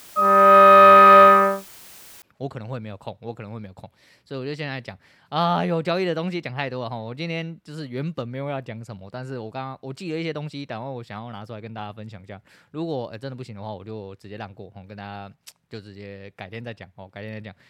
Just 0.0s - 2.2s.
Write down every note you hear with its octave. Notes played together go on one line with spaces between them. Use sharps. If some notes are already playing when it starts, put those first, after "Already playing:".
G3 D5 D#6